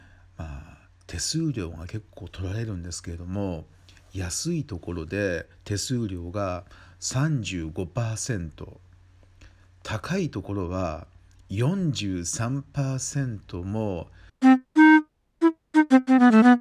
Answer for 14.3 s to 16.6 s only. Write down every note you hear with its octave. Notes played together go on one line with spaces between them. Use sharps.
C4
D#4
E4
D#4
C4
C4
B3
A3
B3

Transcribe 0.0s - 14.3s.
まあ、手数料が結構取られるんですけれども安いところで手数料が35%高いところは 43%も